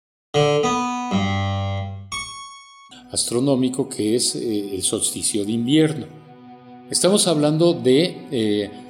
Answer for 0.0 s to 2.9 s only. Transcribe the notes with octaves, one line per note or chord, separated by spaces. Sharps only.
D3
B3
G2
C#6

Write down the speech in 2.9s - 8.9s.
astronómico que es eh, el solsticio de invierno. Estamos hablando de eh,